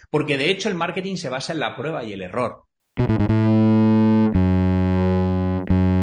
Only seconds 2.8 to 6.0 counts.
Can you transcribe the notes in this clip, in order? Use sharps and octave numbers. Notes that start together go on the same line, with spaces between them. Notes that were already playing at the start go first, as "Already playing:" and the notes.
B2
A2
G#2
A2
F#2
F#2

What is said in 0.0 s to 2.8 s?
Porque de hecho el marketing se basa en la prueba y el error